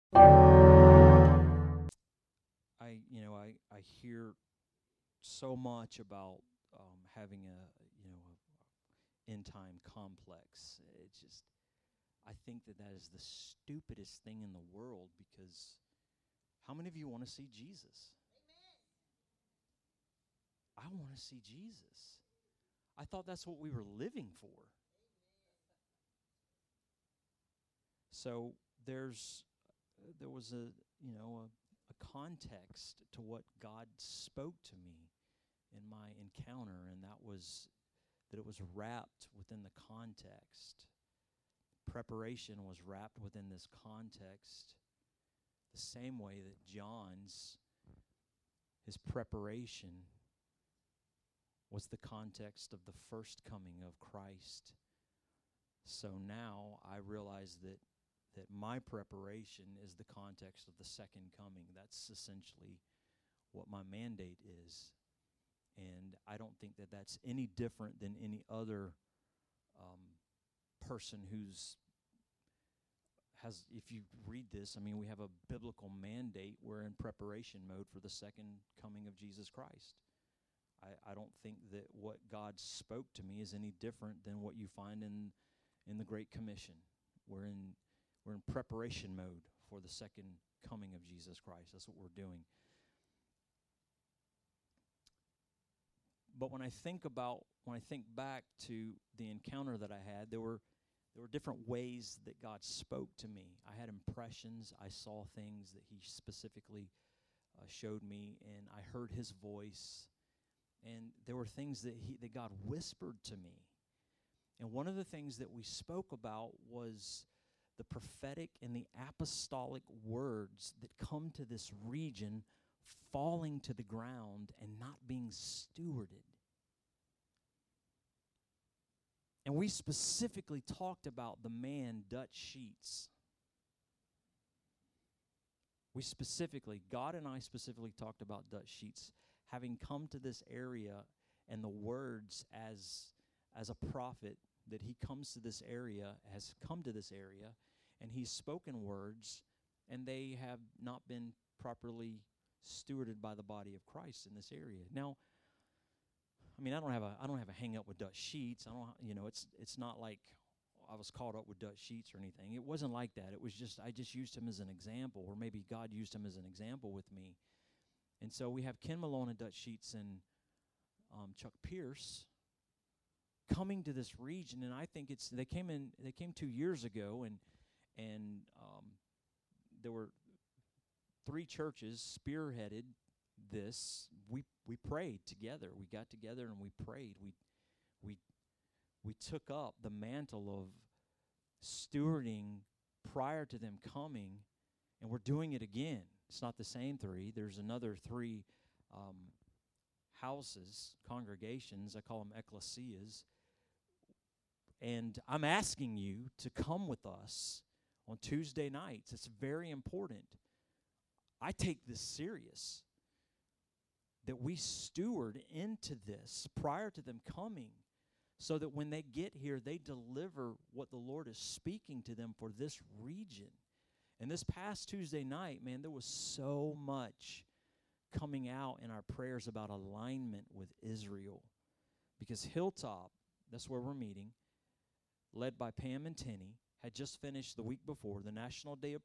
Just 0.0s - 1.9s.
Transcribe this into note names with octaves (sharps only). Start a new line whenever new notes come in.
E2 D3 F#3 D5 G5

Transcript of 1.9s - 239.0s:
I, you know, I, I hear so much about um, having a, you know, a end time complex. It's just, I think that that is the stupidest thing in the world because how many of you want to see Jesus? I want to see Jesus. I thought that's what we were living for. So there's uh, there was a you know a, a context to what God spoke to me in my encounter, and that was that it was wrapped within the context. Preparation was wrapped within this context, the same way that John's his preparation was the context of the first coming of Christ. So now I realize that that my preparation is the context of the second coming. That's essentially what my mandate is. And I don't think that that's any different than any other um, person who's has if you read this i mean we have a biblical mandate we're in preparation mode for the second coming of jesus christ I, I don't think that what God spoke to me is any different than what you find in in the Great Commission. We're in we're in preparation mode for the second coming of Jesus Christ. That's what we're doing. But when I think about when I think back to the encounter that I had, there were there were different ways that God spoke to me. I had impressions. I saw things that He specifically uh, showed me, and I heard His voice and there were things that he that God whispered to me. And one of the things that we spoke about was the prophetic and the apostolic words that come to this region falling to the ground and not being stewarded. And we specifically talked about the man Dutch Sheets. We specifically, God and I specifically talked about Dutch Sheets having come to this area and the words as as a prophet that he comes to this area has come to this area and he's spoken words and they have not been properly stewarded by the body of Christ in this area. Now, I mean, I don't have a I don't have a hang up with Dutch Sheets. I don't you know, it's it's not like I was caught up with Dutch Sheets or anything. It wasn't like that. It was just I just used him as an example or maybe God used him as an example with me. And so we have Ken Malone and Dutch Sheets and um, Chuck Pierce coming to this region and I think it's they came in they came 2 years ago and and um, there were three churches spearheaded this. We we prayed together. We got together and we prayed. We we we took up the mantle of stewarding prior to them coming, and we're doing it again. It's not the same three. There's another three um, houses, congregations. I call them ecclesias. And I'm asking you to come with us on Tuesday nights. It's very important. I take this serious that we steward into this prior to them coming so that when they get here, they deliver what the Lord is speaking to them for this region. And this past Tuesday night, man, there was so much coming out in our prayers about alignment with Israel. Because Hilltop, that's where we're meeting, led by Pam and Tenny, had just finished the week before the National Day of